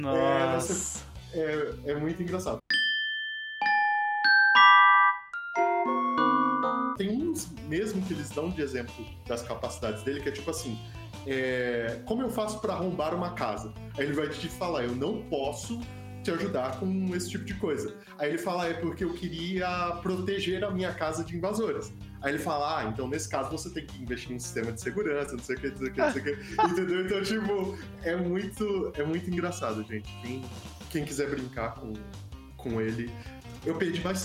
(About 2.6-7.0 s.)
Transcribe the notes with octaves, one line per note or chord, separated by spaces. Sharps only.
A6 G7
G#5 A6
G6
B5 D6 B6
F6
F4 G4 F5 A#5 C7
B3 C5 C#6
D#3 C4 B5 D6 F#6
A#3 C4 A#4 D#6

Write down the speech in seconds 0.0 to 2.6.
é, você, é, é, muito engraçado.